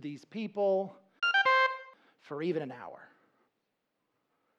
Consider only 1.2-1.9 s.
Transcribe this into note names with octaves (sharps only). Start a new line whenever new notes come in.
F6
G5
C5